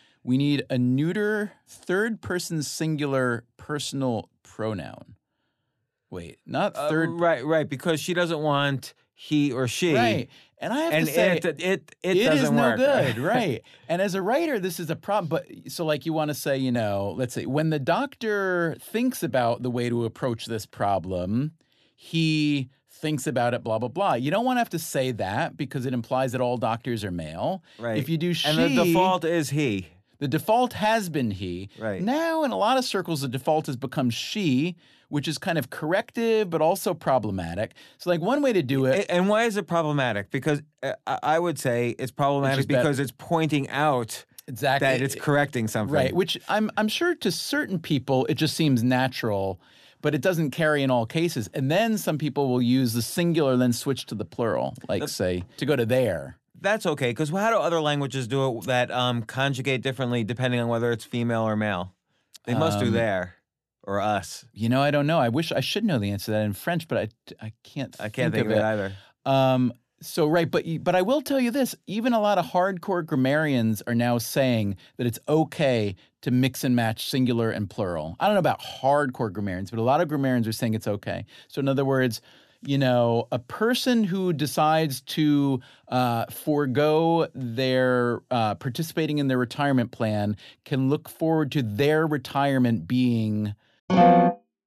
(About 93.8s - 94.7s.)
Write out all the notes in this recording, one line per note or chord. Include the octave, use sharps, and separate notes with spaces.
F3 F#3 B3 C4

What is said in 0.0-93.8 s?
We need a neuter third person singular personal pronoun. Wait, not Uh, third. right, right, because she doesn't want he or she. right. And I have And to say, it it it, it is doesn't no work. good, right? And as a writer, this is a problem. But so, like, you want to say, you know, let's say when the doctor thinks about the way to approach this problem, he thinks about it, blah blah blah. You don't want to have to say that because it implies that all doctors are male. Right. If you do she, and the default is he. The default has been he. Right. Now, in a lot of circles, the default has become she, which is kind of corrective but also problematic. So, like, one way to do it. And why is it problematic? Because uh, I would say it's problematic just better- because it's pointing out Exactly. that it's correcting something. Right, which I'm I'm sure to certain people it just seems natural, but it doesn't carry in all cases. And then some people will use the singular, then switch to the plural, like say to go to there. That's okay, because how do other languages do it that um, conjugate differently depending on whether it's female or male? They must Um, do there or us. You know, I don't know. I wish I should know the answer to that in French, but I I can't. I can't think, of it either. Um, so right, but you- but I will tell you this: even a lot of hardcore grammarians are now saying that it's okay to mix and match singular and plural. I don't know about hardcore grammarians, but a lot of grammarians are saying it's okay. So in other words, you know, a person who decides to uh, forego their uh, participating in their retirement plan can look forward to their retirement being